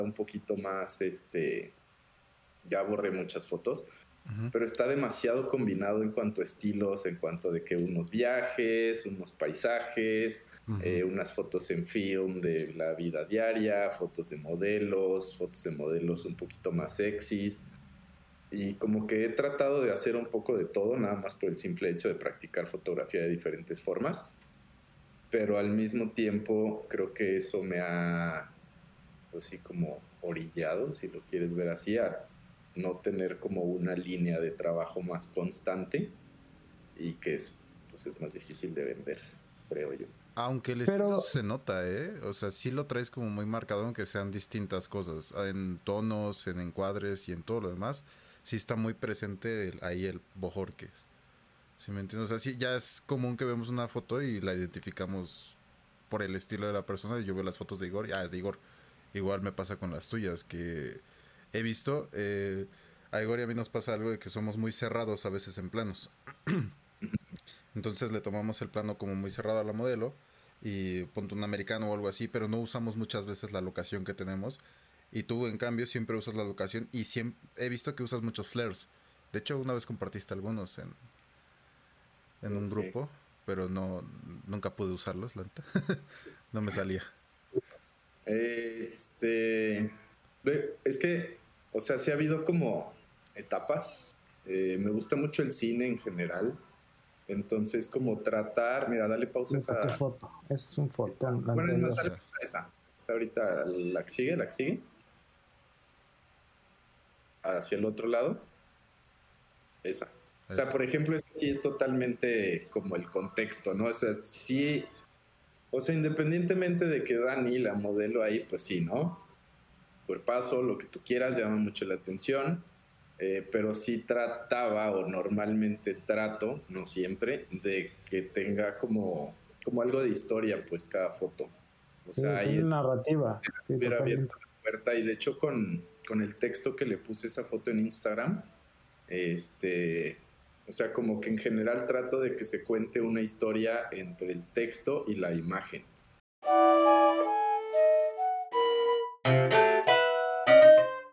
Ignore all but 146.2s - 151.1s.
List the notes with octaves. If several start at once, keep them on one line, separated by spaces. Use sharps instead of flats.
E4 D5 F#5
G#5
A4 G#5
D#5
F#5
A#4 B5
C3 F3
F#3 A3 G4 A5
B4 E5 F#5
C#4 D5 D#5 F#5
D#4
C5